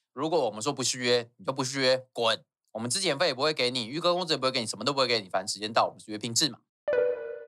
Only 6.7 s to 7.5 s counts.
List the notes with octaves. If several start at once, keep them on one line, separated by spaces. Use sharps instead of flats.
D5
B4
A#4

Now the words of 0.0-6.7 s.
如果我们说不续约，你就不续约，滚！我们质检费也不会给你，预科工资也不会给你，什么都不会给你。反正时间到，我们是约聘制嘛。